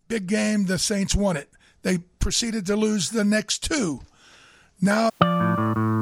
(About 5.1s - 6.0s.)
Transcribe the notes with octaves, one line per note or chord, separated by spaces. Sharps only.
F3 D5
A2
A2
A2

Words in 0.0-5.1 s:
Big game, the Saints won it. They proceeded to lose the next two. Now